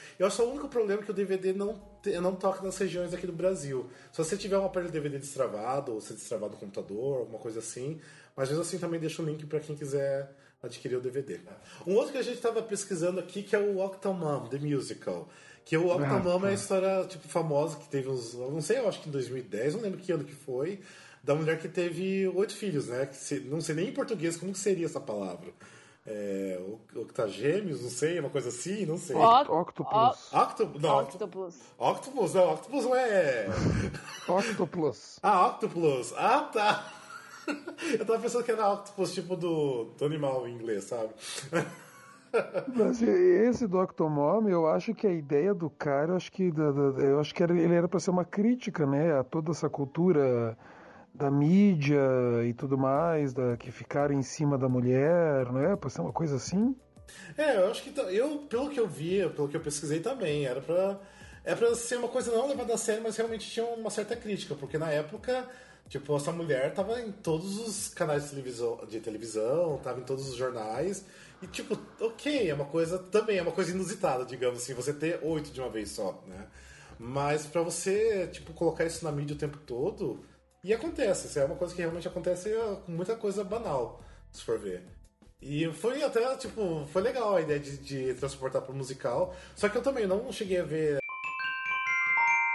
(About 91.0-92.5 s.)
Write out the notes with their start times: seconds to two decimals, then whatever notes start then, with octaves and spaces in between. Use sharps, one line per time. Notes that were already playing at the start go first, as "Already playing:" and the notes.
Already playing: D7
91.09 C6
91.24 C6 E7
91.39 G6 F7
91.55 G6
91.66 D7
91.71 C6
91.86 F6 C7
92.01 D6
92.06 C7
92.17 A#5
92.28 A#5 D7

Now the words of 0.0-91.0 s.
Eu acho que o único problema é que o DVD não, não toca nas regiões aqui do Brasil. Se você tiver um aparelho DVD destravado, ou se destravado no computador, alguma coisa assim. Mas mesmo assim também deixo o link para quem quiser adquirir o DVD. Um outro que a gente estava pesquisando aqui, que é o Octomom, The Musical. Que o Octomom é a história tipo, famosa que teve uns. Não sei, eu acho que em 2010, não lembro que ano que foi. Da mulher que teve oito filhos, né? Que se- não sei nem em português como que seria essa palavra. É, octagêmeos, não sei, uma coisa assim, não sei. Octopus. Octopus? Não, Octopus. Octopus, não, Octopus não é. Octopus. Ah, Octopus. Ah, tá. Eu tava pensando que era Octopus, tipo do, do animal em inglês, sabe? Mas esse do Octomom, eu acho que a ideia do cara, eu acho que, eu acho que ele era para ser uma crítica, né, a toda essa cultura da mídia e tudo mais, da, que ficaram em cima da mulher, não é? Para ser uma coisa assim. É, eu acho que tá- eu, pelo que eu vi, pelo que eu pesquisei também, era pra, é pra ser uma coisa não levada a sério, mas realmente tinha uma certa crítica, porque na época, tipo, essa mulher tava em todos os canais de televisão, de televisão tava em todos os jornais, e tipo, ok, é uma coisa, também é uma coisa inusitada, digamos assim, você ter oito de uma vez só, né? Mas pra você, tipo, colocar isso na mídia o tempo todo, e acontece, isso é uma coisa que realmente acontece com muita coisa banal, se for ver. E foi até, tipo, foi legal a ideia de, de transportar pro musical. Só que eu também não cheguei a ver.